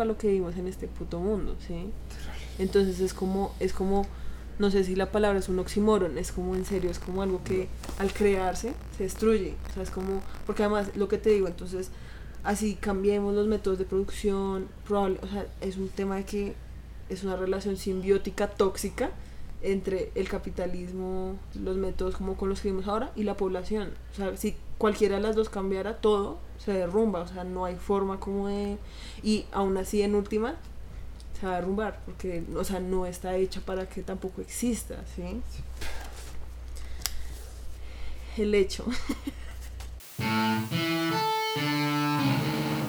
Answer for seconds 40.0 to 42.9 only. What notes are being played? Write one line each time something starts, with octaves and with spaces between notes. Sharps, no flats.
A2
E3
A4
D3
C2 C#4
D2 D#3